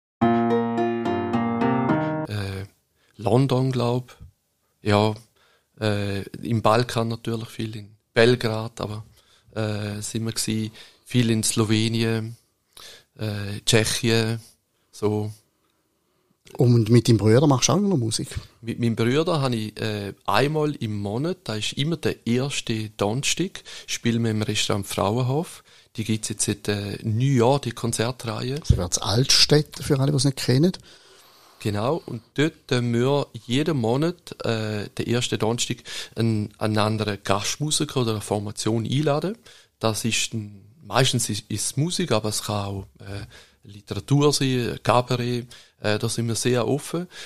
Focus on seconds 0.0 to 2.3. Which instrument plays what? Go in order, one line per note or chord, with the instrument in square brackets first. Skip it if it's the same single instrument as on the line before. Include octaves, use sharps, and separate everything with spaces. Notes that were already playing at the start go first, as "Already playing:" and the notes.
[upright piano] A#2 [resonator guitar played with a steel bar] F4
[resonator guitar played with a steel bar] A#4
F4
[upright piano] G2 [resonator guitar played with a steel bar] F4
[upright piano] A#2 [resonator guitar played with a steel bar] A#3
[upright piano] C3 [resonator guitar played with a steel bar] A#3
[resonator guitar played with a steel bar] G2 [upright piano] D#3